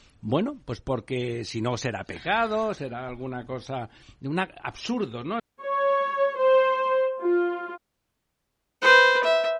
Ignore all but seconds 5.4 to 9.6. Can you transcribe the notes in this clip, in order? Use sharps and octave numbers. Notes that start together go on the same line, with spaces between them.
C#5
C5
F4
B4 C5
E5